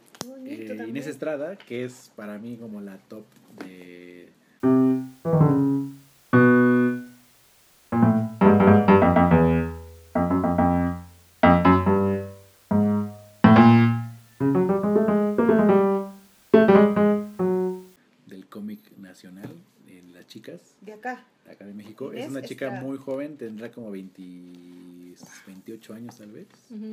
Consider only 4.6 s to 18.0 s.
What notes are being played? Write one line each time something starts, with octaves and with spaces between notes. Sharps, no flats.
C3
E3
D#3
D3
C#3
B2
A#2
A2
G2
G#2
G2
G#2
G2
F2
F2
E2
F2
F#2
F2
F2
F2
F#2
G2
G#2
A2
A#2
C#3
F#3
G3
G#3
A3
G#3
A#3
A3
G#3
G3
A3
G3
G#3
G#3
F#3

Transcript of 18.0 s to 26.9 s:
del cómic nacional en las chicas. De acá. Acá de México. es una chica muy joven, tendrá como 20 28 años tal vez.